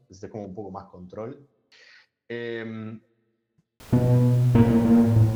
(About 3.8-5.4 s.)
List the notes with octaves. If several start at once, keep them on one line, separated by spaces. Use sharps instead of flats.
B2 B3
A2 A#3
A#3
A#3
A2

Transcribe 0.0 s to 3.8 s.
Entonces es como un poco más control. Em,